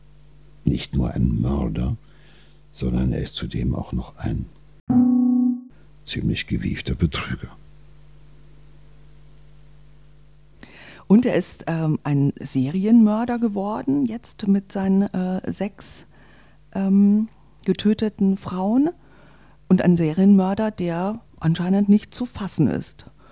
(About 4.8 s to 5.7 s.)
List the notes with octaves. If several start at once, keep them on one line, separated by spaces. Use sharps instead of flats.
B3 C#4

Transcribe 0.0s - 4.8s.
nicht nur ein Mörder, sondern er ist zudem auch noch ein